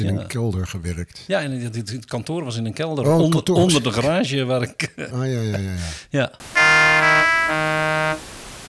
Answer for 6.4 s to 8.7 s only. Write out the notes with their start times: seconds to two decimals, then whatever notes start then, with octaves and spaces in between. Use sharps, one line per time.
6.56 D#3 F4
7.02 E4
7.48 D#3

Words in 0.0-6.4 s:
in ja. een kelder gewerkt. Ja, en het, het- het kantoor was in een kelder. Oh, onder, onder de garage waar ik. Ah, ja, ja, ja, ja.